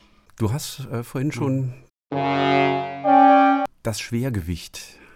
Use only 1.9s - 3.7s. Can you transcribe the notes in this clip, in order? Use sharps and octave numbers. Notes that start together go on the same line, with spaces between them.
F#2 C#3
C#4 D5 G5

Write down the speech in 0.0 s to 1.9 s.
Du hast äh, vorhin schon